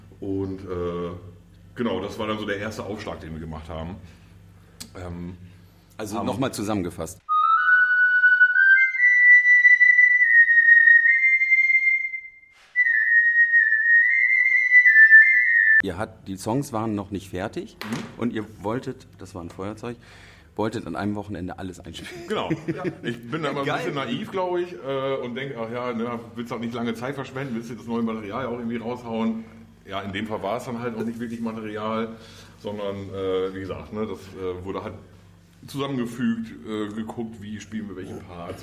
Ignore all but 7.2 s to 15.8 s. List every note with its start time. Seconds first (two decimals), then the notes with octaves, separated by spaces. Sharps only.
7.29 D#6
7.43 E6
7.57 F#6
7.71 F#6
8.55 G6
8.76 C7
8.98 B6
10.23 A#6
11.07 C7
12.76 B6
12.85 A#6
12.93 A6
13.03 A#6
13.49 A#6
13.60 A6
13.82 A#6
14.02 B6
14.10 C7
14.19 B6
14.28 C7
14.36 B6
14.44 C7
14.53 B6
14.86 A6
15.22 C7
15.34 B6
15.46 A#6
15.58 A6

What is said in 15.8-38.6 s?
Ihr hat, die Songs waren noch nicht fertig und ihr wolltet, das war ein Feuerzeug, wolltet an einem Wochenende alles einspielen. Genau. Ich bin da immer ein bisschen naiv, glaube ich, äh, und denke, ach ja, ne, willst auch nicht lange Zeit verschwenden, willst du das neue Material auch irgendwie raushauen. Ja, in dem Fall war es dann halt auch nicht wirklich Material, sondern äh, wie gesagt, ne, das äh, wurde halt zusammengefügt, äh, geguckt, wie spielen wir welche Parts.